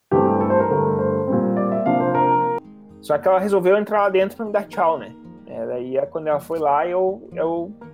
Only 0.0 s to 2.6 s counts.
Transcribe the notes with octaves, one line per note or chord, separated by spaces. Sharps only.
G2 E3 A3 C4 G4
A4
C5
A#4
G2 D3 A3
C5
A#2 G3 C4
D5
E5
C3 F3 A#3 D4 F5
C5
A#4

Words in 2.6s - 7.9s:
Só que ela resolveu entrar lá dentro para me dar tchau, né? É, daí quando ela foi lá, eu, eu,